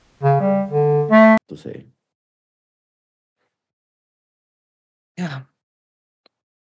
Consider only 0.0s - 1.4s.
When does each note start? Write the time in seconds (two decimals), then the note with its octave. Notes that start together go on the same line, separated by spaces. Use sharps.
0.23 C#3
0.40 G3
0.69 D3
1.11 A3